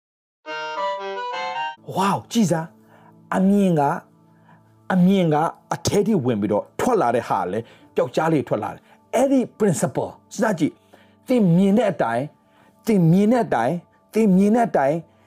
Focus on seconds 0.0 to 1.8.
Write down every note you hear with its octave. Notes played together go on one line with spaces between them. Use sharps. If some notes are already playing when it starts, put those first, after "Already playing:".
D#4 A#4
D5 B5
G3
B4
C5 F#5 A5
G5 A#5